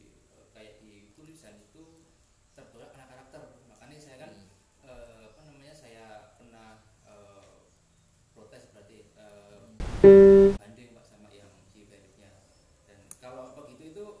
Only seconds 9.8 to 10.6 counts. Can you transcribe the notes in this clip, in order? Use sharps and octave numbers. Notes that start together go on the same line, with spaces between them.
G3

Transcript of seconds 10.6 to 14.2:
banding pak sama yang si Feritnya dan kalau begitu itu